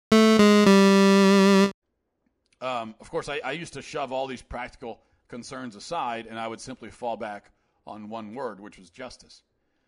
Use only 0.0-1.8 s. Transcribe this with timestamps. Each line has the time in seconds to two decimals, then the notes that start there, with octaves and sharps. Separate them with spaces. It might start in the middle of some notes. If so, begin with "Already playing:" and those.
0.12 A3
0.39 G#3
0.66 G3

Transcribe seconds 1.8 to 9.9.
Um, of course, I, I, used to shove all these practical concerns aside, and I would simply fall back on one word, which was justice.